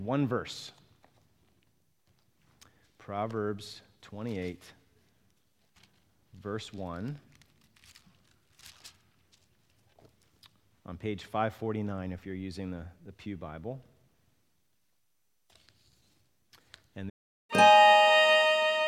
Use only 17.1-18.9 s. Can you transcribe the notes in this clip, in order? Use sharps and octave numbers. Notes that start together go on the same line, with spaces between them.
C5 D#5 G#5 A#5